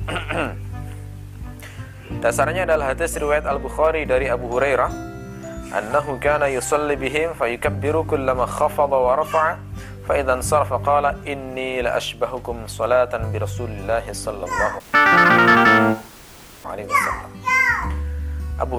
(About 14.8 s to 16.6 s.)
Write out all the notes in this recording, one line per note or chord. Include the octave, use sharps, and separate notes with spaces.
D4 A4
G4
F3
A4
F4
A#2 G4
A#4
A#3 A4
G4
A2 A4